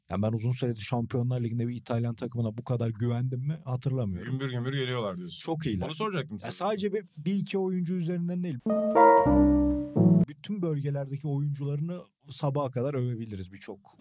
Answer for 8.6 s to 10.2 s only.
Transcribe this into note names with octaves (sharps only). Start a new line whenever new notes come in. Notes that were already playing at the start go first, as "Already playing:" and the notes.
A3 D#5
E4 A#4 C#5 F5 A#5 B5
C2 D4
A2 E3 F#3 A3